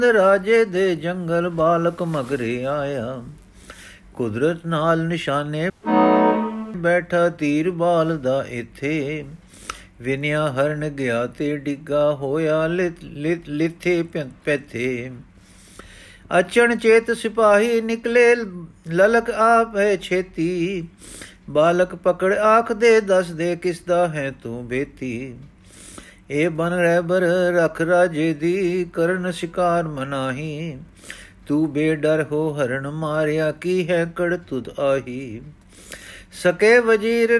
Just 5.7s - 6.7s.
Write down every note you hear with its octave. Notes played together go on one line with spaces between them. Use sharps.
F#3 A3 B3 D#4